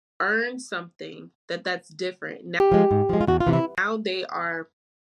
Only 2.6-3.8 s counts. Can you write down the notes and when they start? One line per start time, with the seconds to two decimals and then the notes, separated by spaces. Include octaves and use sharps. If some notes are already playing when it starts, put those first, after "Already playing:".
Already playing: G4
2.72 F3 G#3
2.91 G#2
3.09 F3 G#3
3.21 F4
3.27 E2 F#4
3.40 F4
3.47 C3 E3
3.53 E4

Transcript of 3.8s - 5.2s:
Now they are